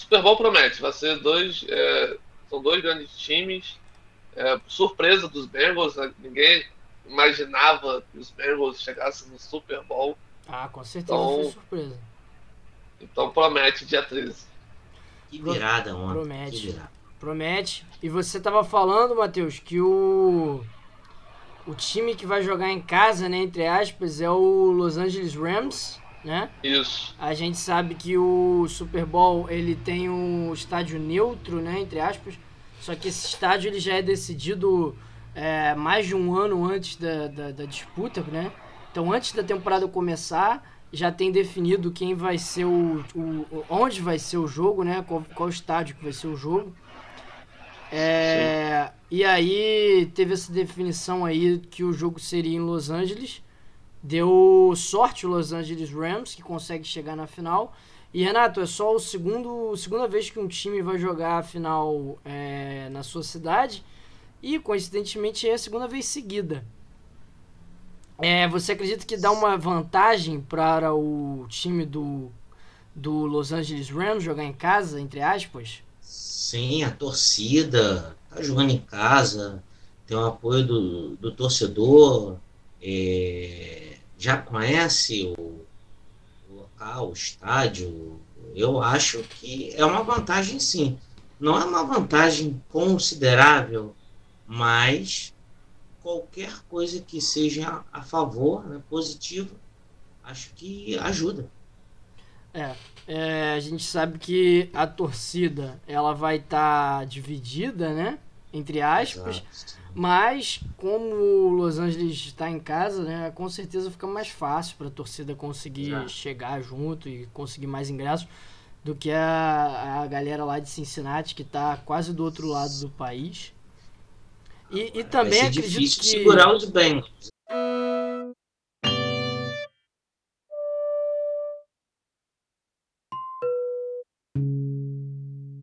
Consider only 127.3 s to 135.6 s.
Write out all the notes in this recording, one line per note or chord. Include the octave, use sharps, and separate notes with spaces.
B3 E5
G#2 C3 A3 B3 D5 F7 G7
D5
C6
B4
C#3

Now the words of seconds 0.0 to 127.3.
Super Bowl promete, vai ser dois. É, são dois grandes times. É, surpresa dos Bengals, né? ninguém imaginava que os Bengals chegassem no Super Bowl. Ah, com certeza então, foi surpresa. Então promete dia 13. Que virada, mano. Promete. Virada. Promete. E você tava falando, Matheus, que o o time que vai jogar em casa, né, entre aspas, é o Los Angeles Rams, né? Isso. A gente sabe que o Super Bowl ele tem um estádio neutro, né, entre aspas. Só que esse estádio ele já é decidido é, mais de um ano antes da, da, da, disputa, né? Então, antes da temporada começar, já tem definido quem vai ser o, o onde vai ser o jogo, né? Qual, qual estádio que vai ser o jogo. É, e aí teve essa definição aí que o jogo seria em Los Angeles. Deu sorte o Los Angeles Rams, que consegue chegar na final. E Renato, é só o segundo segunda vez que um time vai jogar a final é, na sua cidade. E coincidentemente é a segunda vez seguida. É, você acredita que dá uma vantagem para o time do, do Los Angeles Rams jogar em casa, entre aspas? Sim, a torcida tá jogando em casa, tem o apoio do, do torcedor, é, já conhece o, o local, o estádio. Eu acho que é uma vantagem sim. Não é uma vantagem considerável, mas qualquer coisa que seja a favor, né, positivo, acho que ajuda. É, é, a gente sabe que a torcida ela vai estar tá dividida, né? Entre aspas. Exato. Mas como o Los Angeles está em casa, né? Com certeza fica mais fácil para a torcida conseguir Exato. chegar junto e conseguir mais ingressos do que a, a galera lá de Cincinnati que está quase do outro lado do país. E, e também acredito difícil que segurar os Bengals,